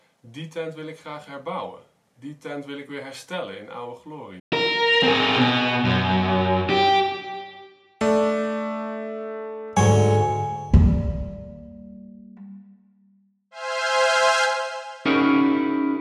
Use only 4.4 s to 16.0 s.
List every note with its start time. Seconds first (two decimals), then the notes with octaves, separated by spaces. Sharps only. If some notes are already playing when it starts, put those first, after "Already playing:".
4.53 A#4
5.03 C4 G#4
5.36 B2
5.85 F#2
6.70 G4
8.01 A3 D4
9.77 D2 G#2 F#3 G#3 C#5 G#5
10.74 G3 A#3
13.51 C5 E5 G#5 C6 F6 G6
15.06 C#4 D#4 E4 F#4 G#4 A#4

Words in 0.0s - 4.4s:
die tent wil ik graag herbouwen. Die tent wil ik weer herstellen in oude glorie.